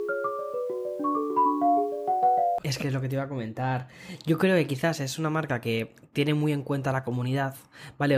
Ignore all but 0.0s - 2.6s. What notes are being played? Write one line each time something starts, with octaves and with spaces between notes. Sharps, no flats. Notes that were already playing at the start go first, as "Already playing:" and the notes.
Already playing: F4 G#4
C#5 F6
G#4 D6
D5
B4
F#4
D5
D4 C#6
A4 D6
F#4
B5
D4 C#6
D4 F5
G#4
D5
F#4 F#5
B4 F#5
D5 F5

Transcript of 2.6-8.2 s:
Es que es lo que te iba a comentar. Yo creo que quizás es una marca que tiene muy en cuenta la comunidad, ¿vale?